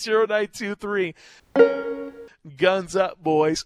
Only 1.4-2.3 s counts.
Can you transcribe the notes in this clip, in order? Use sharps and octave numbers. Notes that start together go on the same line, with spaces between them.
C#4 A#4